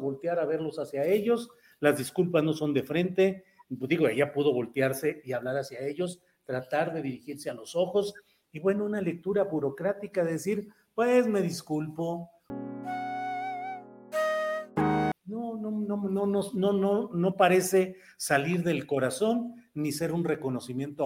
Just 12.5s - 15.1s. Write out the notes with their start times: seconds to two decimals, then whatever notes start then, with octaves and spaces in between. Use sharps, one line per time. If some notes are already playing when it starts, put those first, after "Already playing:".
Already playing: B2 G#3 C#4
12.85 F#5
14.13 D#5
14.77 D#2 D#3 G#3 D#4 F#5 G#5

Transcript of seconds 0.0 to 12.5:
voltear a verlos hacia ellos, las disculpas no son de frente, digo, ella pudo voltearse y hablar hacia ellos, tratar de dirigirse a los ojos, y bueno, una lectura burocrática de decir, pues me disculpo,